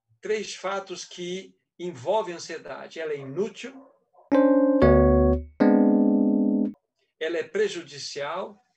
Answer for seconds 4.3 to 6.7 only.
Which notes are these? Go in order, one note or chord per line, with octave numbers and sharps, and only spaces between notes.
C#4 D4 C5
D2 B3 F#4 C#5
G#3 B3 C4 D4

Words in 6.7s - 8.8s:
ela é prejudicial